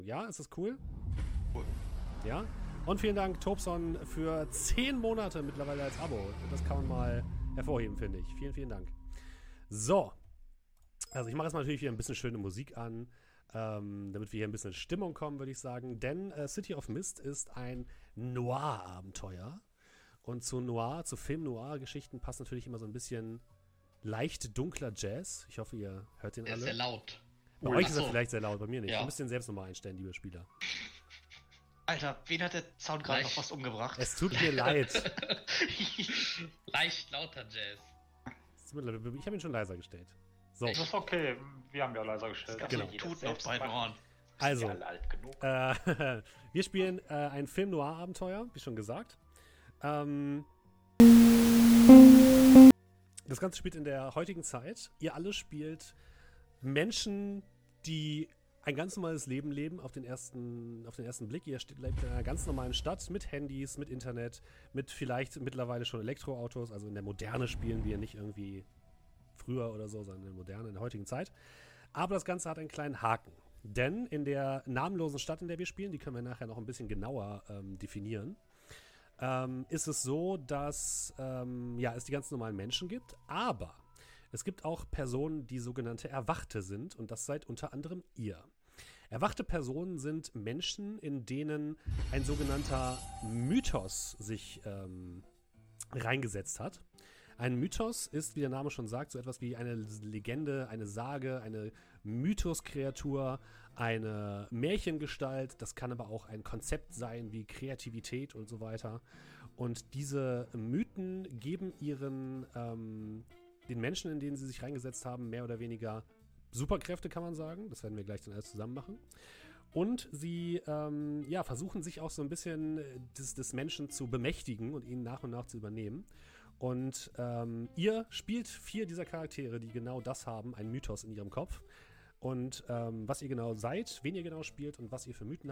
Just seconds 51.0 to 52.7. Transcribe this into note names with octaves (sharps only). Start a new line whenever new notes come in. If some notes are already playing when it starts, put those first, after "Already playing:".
Already playing: A#3
C4
C4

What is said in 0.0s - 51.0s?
Ja, ist das cool? Cool. Ja. Und vielen Dank, Tobson, für zehn Monate mittlerweile als Abo. Das kann man mal hervorheben, finde ich. Vielen, vielen Dank. So. Also ich mache jetzt mal natürlich wieder ein bisschen schöne Musik an, ähm, damit wir hier ein bisschen in Stimmung kommen, würde ich sagen. Denn äh, City of Mist ist ein Noir-Abenteuer. Und zu Noir, zu Film-Noir-Geschichten passt natürlich immer so ein bisschen leicht dunkler Jazz. Ich hoffe, ihr hört den Der ist sehr alle. laut. Bei euch ist er so. vielleicht sehr laut, bei mir nicht. Ja. Ihr müsst den selbst nochmal einstellen, liebe Spieler. Alter, wen hat der Sound gerade noch fast umgebracht? Es tut mir leid. Leicht lauter Jazz. Es tut mir leid, Ich habe ihn schon leiser gestellt. So, Das ist okay. Wir haben ja leiser gestellt. Genau. Tut auf selbst beiden. Ohren. also, Sind ja alle alt genug. äh, wir spielen äh, ein Film-Noir-Abenteuer, wie schon gesagt. Ähm,